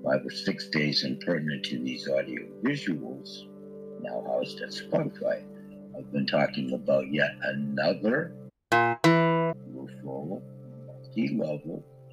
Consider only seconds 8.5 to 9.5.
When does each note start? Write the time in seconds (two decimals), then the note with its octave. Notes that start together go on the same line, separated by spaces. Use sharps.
8.72 A#2
9.04 E3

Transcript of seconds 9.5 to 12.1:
referral, multi level